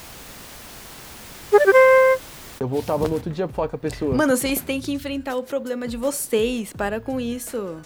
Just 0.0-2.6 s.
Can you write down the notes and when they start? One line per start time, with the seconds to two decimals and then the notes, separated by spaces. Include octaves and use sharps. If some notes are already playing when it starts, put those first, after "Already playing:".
1.52 G#4
1.59 D5
1.66 G4
1.73 C5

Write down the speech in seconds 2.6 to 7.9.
Eu voltava no outro dia pra falar com a pessoa. Mano, vocês têm que enfrentar o problema de vocês. Para com isso.